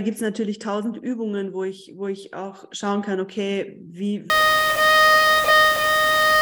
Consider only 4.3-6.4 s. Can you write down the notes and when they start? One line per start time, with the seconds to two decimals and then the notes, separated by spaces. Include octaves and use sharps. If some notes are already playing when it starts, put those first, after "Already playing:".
Already playing: D#5
4.77 D#5
5.45 D#5
5.79 D#5